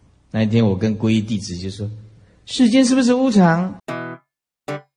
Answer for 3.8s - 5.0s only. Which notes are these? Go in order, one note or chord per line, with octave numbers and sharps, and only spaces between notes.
B2 E3
D3 G3